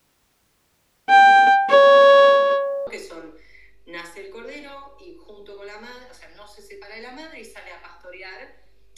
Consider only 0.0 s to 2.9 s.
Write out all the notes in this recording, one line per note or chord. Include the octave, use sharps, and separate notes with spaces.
G5
C#5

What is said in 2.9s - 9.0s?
que son, nace el cordero y junto con la madre, o sea, no se separa de la madre y sale a pastorear,